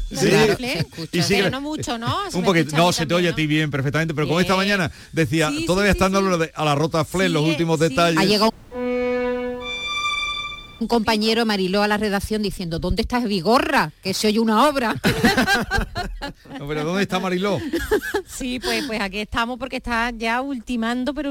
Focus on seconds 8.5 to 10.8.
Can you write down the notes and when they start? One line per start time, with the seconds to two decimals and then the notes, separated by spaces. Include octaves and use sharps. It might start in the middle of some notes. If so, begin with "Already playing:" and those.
8.74 B3
9.63 D6